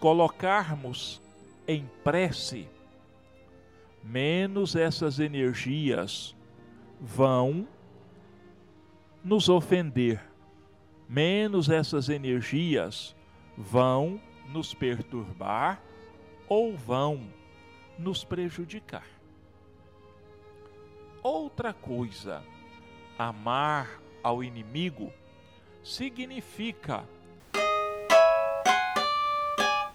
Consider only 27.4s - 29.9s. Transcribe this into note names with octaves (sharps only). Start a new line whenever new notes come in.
G#4 D#5
C#5 E5 G#5 B5
F#5 G#5 C6
D5
D5 G#5